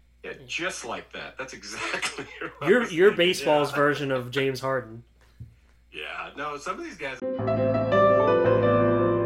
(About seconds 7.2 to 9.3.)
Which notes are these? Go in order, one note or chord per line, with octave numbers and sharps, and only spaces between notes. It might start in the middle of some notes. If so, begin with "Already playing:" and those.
C4
A1
E5
C4
C4 E5
G3 D5
C4
A4
F3 B4
A1 C5
B3 D5
F3
F3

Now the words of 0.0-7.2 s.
yeah, just like that. That's exactly. what I You're was you're thinking, baseball's yeah. version of James Harden. Yeah, no, some of these guys.